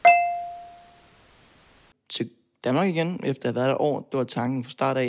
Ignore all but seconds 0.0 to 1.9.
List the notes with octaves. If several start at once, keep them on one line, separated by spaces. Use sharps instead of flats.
F5 E7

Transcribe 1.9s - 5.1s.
til Danmark igen, efter at have været der år, det var tanken fra start af, at